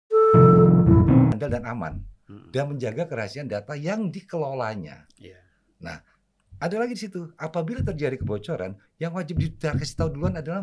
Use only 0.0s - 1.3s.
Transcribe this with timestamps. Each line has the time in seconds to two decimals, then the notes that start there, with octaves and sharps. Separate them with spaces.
0.12 A4
0.34 C3 D#3 F3
0.86 D#1 A1 F#2 E4
1.08 B2 D#3 C4